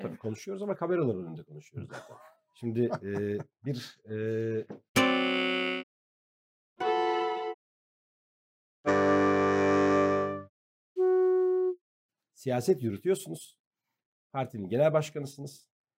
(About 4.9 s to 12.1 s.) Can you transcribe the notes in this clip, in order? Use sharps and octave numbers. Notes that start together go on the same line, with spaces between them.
F#3 C4 D5
F4 F#4 A4 B4 B5
G2 D3 D5
F#4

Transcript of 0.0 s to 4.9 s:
tabii konuşuyoruz ama kameralar önünde konuşuyoruz zaten. Şimdi e, bir e,